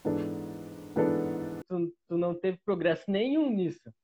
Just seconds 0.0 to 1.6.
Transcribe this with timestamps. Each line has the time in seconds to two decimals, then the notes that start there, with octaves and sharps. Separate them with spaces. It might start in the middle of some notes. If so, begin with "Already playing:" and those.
0.05 G#2 E3 B3 D4 A4
0.96 G#2 E3 B3 D4 A4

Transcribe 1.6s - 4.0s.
Tu, tu não teve progresso nenhum nisso.